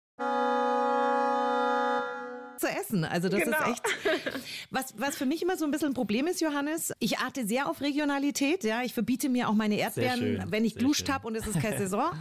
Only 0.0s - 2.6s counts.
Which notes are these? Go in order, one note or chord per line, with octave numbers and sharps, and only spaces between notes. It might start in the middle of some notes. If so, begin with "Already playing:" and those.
B3 C#4